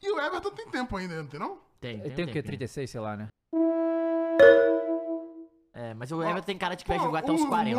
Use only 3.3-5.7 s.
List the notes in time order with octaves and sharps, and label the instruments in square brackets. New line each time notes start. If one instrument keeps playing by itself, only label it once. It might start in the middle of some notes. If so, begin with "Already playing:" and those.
[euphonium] E4
[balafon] A#4 C#5